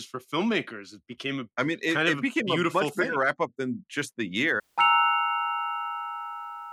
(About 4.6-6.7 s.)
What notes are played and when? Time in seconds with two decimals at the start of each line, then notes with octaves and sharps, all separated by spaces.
4.78 G#5 A#5 E6 F#6 C#7 F7